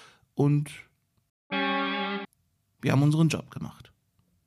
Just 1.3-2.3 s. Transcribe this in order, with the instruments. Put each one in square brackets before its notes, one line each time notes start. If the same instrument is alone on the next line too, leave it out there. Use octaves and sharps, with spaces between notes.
[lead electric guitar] G3 [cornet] C#4